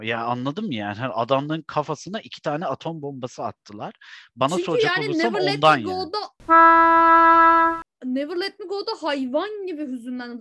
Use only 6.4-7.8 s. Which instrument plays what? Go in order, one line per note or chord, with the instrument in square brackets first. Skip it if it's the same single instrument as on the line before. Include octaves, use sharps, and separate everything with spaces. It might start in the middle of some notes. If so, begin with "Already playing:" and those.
[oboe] E4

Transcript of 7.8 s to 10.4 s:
yani. Never Let Me Go'da hayvan gibi hüzünlendim.